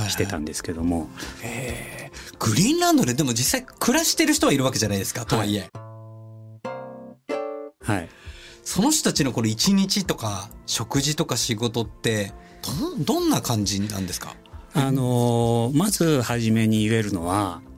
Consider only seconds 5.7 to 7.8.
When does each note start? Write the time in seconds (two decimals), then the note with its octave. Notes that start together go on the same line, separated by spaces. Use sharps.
5.75 A2
6.65 C2 A#3 C5
7.29 D4 A4 A#4 C#5 G5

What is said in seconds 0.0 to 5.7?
はいしてたんですけども、グリーンランドででも実際暮らしてる人はいるわけじゃないですか、とはいえ。